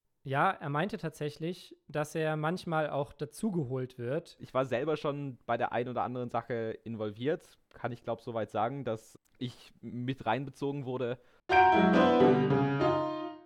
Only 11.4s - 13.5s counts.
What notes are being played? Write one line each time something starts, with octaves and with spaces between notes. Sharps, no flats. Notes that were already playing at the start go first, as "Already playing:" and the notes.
F4 F#4 A#5 G6 D7
F#3 G#3 E4
B3 D4 E4 B4 C5
B2 D3 G3
C#3
D#4 F4